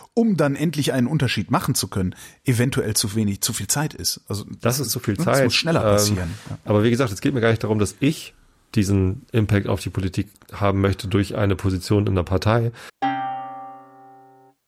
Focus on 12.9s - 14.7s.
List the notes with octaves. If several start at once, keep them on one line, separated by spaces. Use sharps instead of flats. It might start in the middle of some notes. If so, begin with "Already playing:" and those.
C3 C#4 G5